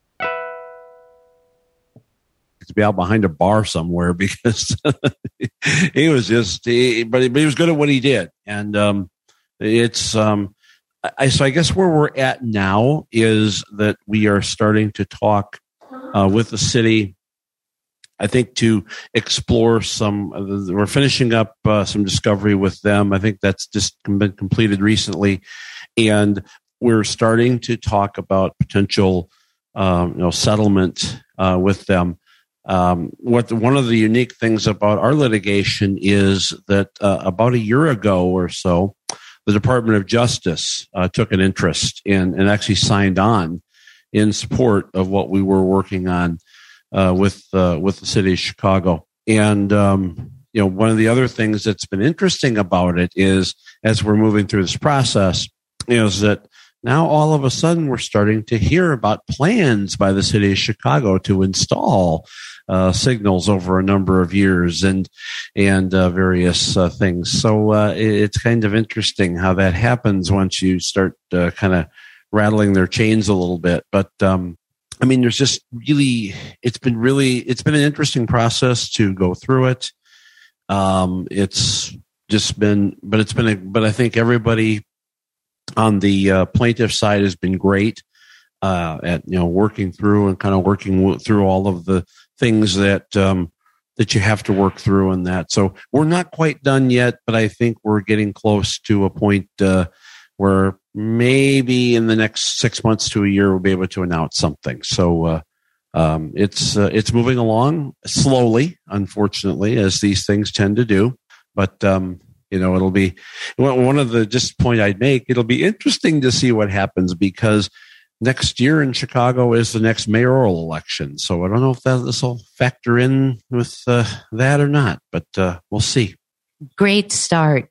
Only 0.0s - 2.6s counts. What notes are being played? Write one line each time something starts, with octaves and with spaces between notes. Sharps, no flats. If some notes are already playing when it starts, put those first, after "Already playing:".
B4 E5 F#5